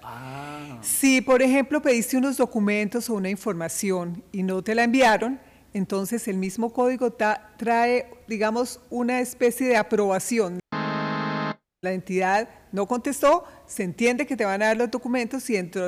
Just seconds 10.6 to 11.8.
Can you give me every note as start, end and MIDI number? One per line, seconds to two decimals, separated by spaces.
10.72 11.51 51
10.72 11.51 56
10.72 11.51 57
10.72 11.51 60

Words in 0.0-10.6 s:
Ah. Si, por ejemplo, pediste unos documentos o una información y no te la enviaron, entonces el mismo código trae, digamos, una especie de aprobación.